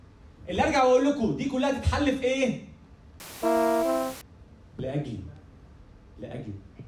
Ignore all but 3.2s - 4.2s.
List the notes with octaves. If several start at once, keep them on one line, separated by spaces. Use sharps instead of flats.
A#3 E4
C4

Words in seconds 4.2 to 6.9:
لاجلي لاجلي